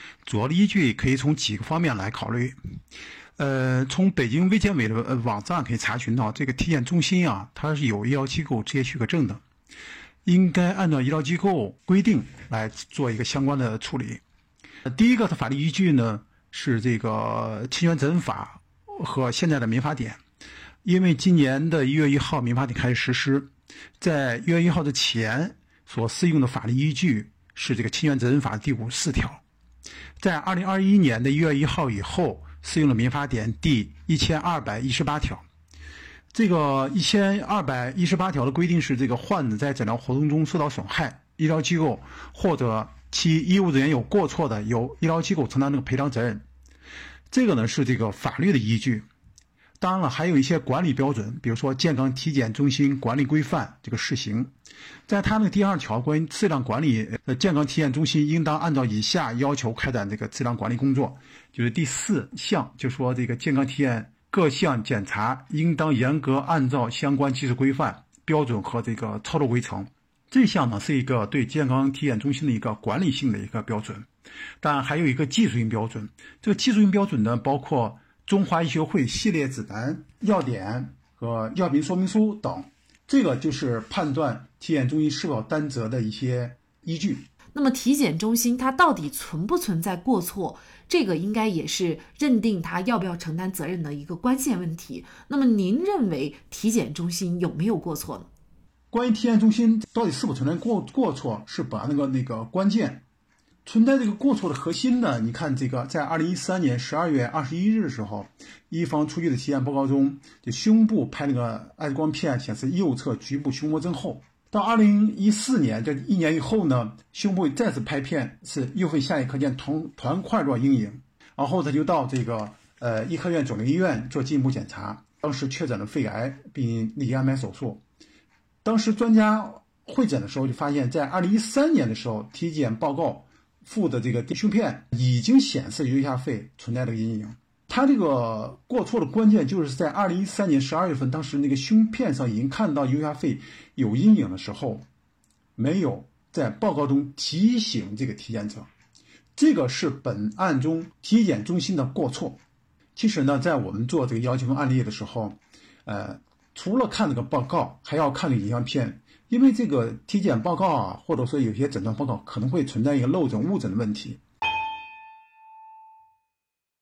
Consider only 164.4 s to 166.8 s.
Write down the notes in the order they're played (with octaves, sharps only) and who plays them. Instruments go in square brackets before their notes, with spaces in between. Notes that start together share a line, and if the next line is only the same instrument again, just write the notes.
[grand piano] A5 D#7 G7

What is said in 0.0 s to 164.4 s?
主要的依据可以从几个方面来考虑。呃，从北京卫健委的网站可以查询到，这个体检中心啊，它是有医疗机构执业许可证的，应该按照医疗机构规定来做一个相关的处理。第一个，的法律依据呢是这个侵权责任法和现在的民法典，因为今年的一月一号民法典开始实施，在一月一号之前所适用的法律依据是这个侵权责任法第五十四条，在二零二一年的一月一号以后适用了民法典第一千二百一十八条。这个一千二百一十八条的规定是，这个患者在诊疗活动中受到损害，医疗机构或者其医务人员有过错的，由医疗机构承担这个赔偿责任。这个呢是这个法律的依据。当然了，还有一些管理标准，比如说健康体检中心管理规范这个试行，在它那个第二条关于质量管理，呃，健康体检中心应当按照以下要求开展这个质量管理工作，就是第四项，就说这个健康体检。各项检查应当严格按照相关技术规范标准和这个操作规程。这项呢是一个对健康体检中心的一个管理性的一个标准，当然还有一个技术性标准。这个技术性标准呢包括中华医学会系列指南、要点和药品说明书等。这个就是判断体检中心是否担责的一些依据。那么体检中心它到底存不存在过错？这个应该也是认定他要不要承担责任的一个关键问题。那么您认为体检中心有没有过错呢？关于体检中心到底是否存在过过错，是把那个那个关键。存在这个过错的核心呢？你看这个，在二零一三年十二月二十一日的时候，一方出具的体检报告中，这胸部拍那个 X 光片显示右侧局部胸膜增厚。到二零一四年这一年以后呢，胸部再次拍片是右肺下叶可见团团块状阴影，然后他就到这个呃医科院肿瘤医院做进一步检查，当时确诊了肺癌，并立即安排手术。当时专家会诊的时候就发现，在二零一三年的时候，体检报告附的这个胸片已经显示右下肺存在这个阴影。他这个过错的关键就是在二零一三年十二月份，当时那个胸片上已经看到右下肺有阴影的时候，没有在报告中提醒这个体检者，这个是本案中体检中心的过错。其实呢，在我们做这个要求案例的时候，呃，除了看这个报告，还要看个影像片，因为这个体检报告啊，或者说有些诊断报告可能会存在一个漏诊误诊的问题。